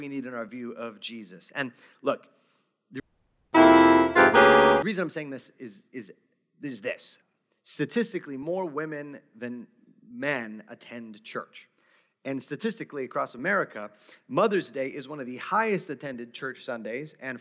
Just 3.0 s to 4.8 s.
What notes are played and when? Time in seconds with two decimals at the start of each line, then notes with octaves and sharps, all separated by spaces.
3.55 F2 C3 A#3 E4
4.16 F2 G#2 C3 F4 G4 B4
4.33 D2 A#3 C#4 G4 G#4 B4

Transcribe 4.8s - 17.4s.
reason I'm saying this is, is, is this statistically, more women than men attend church. And statistically, across America, Mother's Day is one of the highest attended church Sundays, and